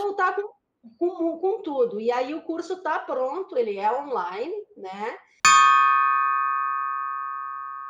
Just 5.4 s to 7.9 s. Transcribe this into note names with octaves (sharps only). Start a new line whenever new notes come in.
C#6 D#6 G6 A6 C#7 D#7